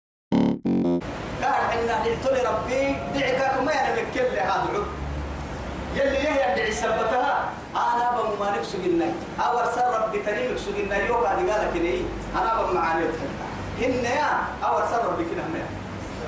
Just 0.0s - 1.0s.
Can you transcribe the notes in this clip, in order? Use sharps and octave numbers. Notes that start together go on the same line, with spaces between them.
D1
F#1
F2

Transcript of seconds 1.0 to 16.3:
قال إن قلت ربي دعك ما أنا مكل هذا يلي يهي أدعي سبتها أنا بم ما نفسه جنة أول سر ربي تريم نفسه جنة قال كني أنا بم معاني هن يا أول سر ربي كنا